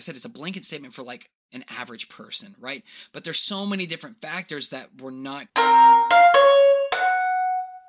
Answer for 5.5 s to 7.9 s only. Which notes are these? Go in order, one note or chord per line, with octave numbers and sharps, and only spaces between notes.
C4 A#4
F5
C#5
F#5